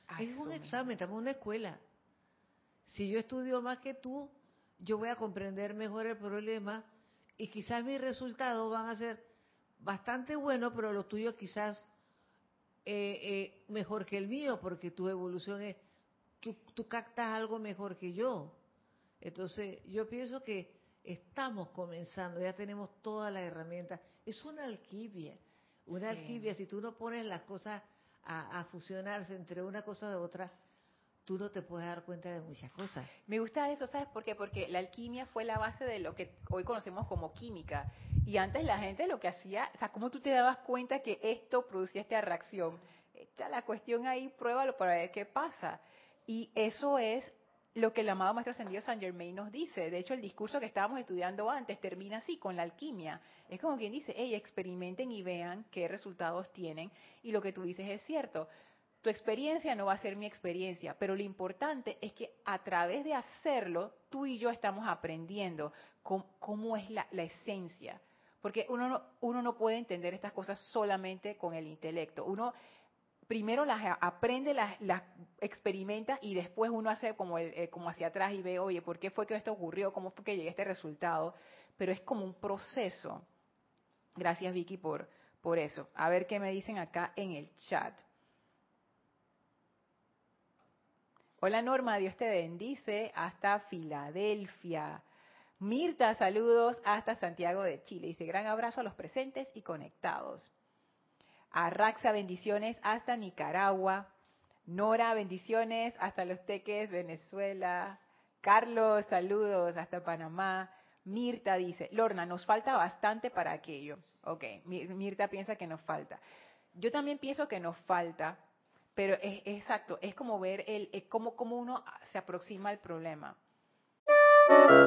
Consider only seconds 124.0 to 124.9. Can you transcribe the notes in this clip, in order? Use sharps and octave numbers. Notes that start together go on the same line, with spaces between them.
D5
C#4 D4 F#4 A4 D5 D#5
C#2 E5 F6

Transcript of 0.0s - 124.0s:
es un examen, estamos en una escuela. Si yo estudio más que tú, yo voy a comprender mejor el problema y quizás mis resultados van a ser bastante buenos, pero los tuyos quizás eh, eh, mejor que el mío, porque tu evolución es, tú, tú captas algo mejor que yo. Entonces, yo pienso que Estamos comenzando, ya tenemos todas las herramientas. Es una alquimia, una alquimia. Si tú no pones las cosas a, fusionarse entre una cosa y otra, tú no te puedes dar cuenta de muchas cosas. Me gusta eso, ¿sabes por qué? Porque la alquimia fue la base de lo que hoy conocemos como química. Y antes la gente lo que hacía, o sea, ¿cómo tú te dabas cuenta que esto producía esta reacción? Echa la cuestión ahí, pruébalo para ver qué pasa. Y eso es lo que el amado Maestro Ascendido San Germain nos dice. De hecho, el discurso que estábamos estudiando antes termina así, con la alquimia. Es como quien dice, hey, experimenten y vean qué resultados tienen. Y lo que tú dices es cierto. Tu experiencia no va a ser mi experiencia, pero lo importante es que a través de hacerlo, tú y yo estamos aprendiendo cómo, es la, la esencia. Porque uno no, uno no puede entender estas cosas solamente con el intelecto. Uno primero las aprende, las, las experimenta y después uno hace como, eh, como hacia atrás y ve, oye, ¿por qué fue que esto ocurrió? ¿Cómo fue que llegué a este resultado? Pero es como un proceso. Gracias Vicky por, por eso. A ver qué me dicen acá en el chat. Hola Norma, Dios te bendice hasta Filadelfia. Mirta, saludos hasta Santiago de Chile. Dice, gran abrazo a los presentes y conectados a Raxa, bendiciones hasta Nicaragua. Nora, bendiciones hasta Los Teques, Venezuela. Carlos, saludos hasta Panamá. Mirta dice, Lorna, nos falta bastante para aquello. Ok, Mirta piensa que nos falta. Yo también pienso que nos falta, pero es, exacto, es como ver el, cómo, cómo uno se aproxima al problema.